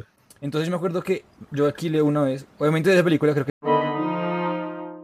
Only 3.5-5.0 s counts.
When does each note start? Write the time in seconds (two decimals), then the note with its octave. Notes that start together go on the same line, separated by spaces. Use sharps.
3.65 D3 D#3 B3 D#5 B5
3.93 F3 D#4